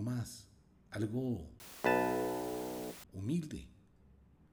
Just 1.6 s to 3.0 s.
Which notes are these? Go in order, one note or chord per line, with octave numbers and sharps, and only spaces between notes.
B1 B4 A5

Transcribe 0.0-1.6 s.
más. Algo